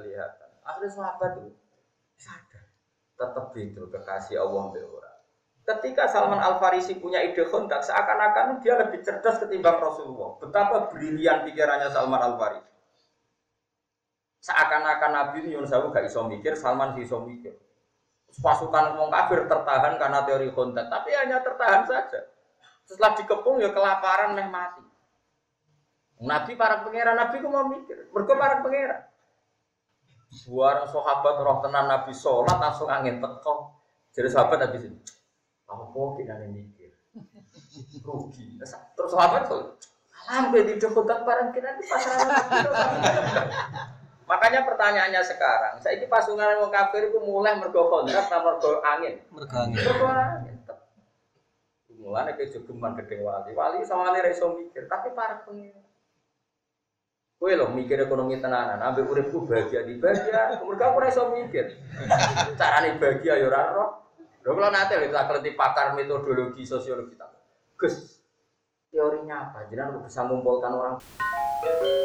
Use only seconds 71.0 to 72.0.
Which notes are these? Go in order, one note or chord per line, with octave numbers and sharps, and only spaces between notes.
C6 F#6 A#6
F5 G#5
A#4 B4 E5
G4 C5 C#5 G7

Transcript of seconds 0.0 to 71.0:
kelihatan. Akhirnya sahabat itu sadar, tetap itu kekasih Allah orang. Ketika Salman Al Farisi punya ide kontak, seakan-akan dia lebih cerdas ketimbang Rasulullah. Betapa brilian pikirannya Salman Al Farisi. Seakan-akan Nabi Yunus gak iso mikir, Salman iso mikir. Pasukan wong kafir tertahan karena teori kontak, tapi hanya tertahan saja. Setelah dikepung ya kelaparan meh mati. Nabi para pangeran Nabi ku mau mikir, mereka para pangeran. Suara sahabat roh tenan Nabi sholat langsung angin teko. Jadi sahabat Nabi sini, apa kita mikir, rugi. Terus sahabat tuh, alam di kontak barang kita di pasar Makanya pertanyaannya sekarang, saya ini pasungan orang kafir itu mulai mergo kontrak atau mergo angin? Mergo angin. Mergo angin. Mulai ke jogeman gede wali, wali sama wali reso mikir, tapi para pengen. Kue loh mikir ekonomi tenanan, ambil uripku bahagia di bahagia, mereka aku reso mikir. Carane bahagia ya ora roh. Lho kalau nanti tak kelenti pakar metodologi sosiologi tak. Gus, teorinya apa? Jadi aku bisa mengumpulkan orang